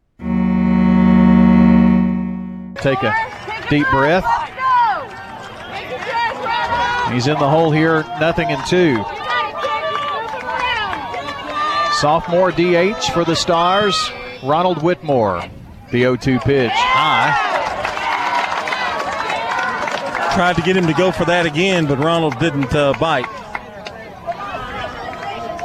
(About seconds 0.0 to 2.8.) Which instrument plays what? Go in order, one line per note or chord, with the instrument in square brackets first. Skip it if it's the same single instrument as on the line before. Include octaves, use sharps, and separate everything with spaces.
[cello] D#2 F#3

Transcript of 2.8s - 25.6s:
take a deep breath. He's in the hole here, nothing in two. Sophomore DH for the Stars, Ronald Whitmore. The 0 2 pitch, high. Tried to get him to go for that again, but Ronald didn't uh, bite.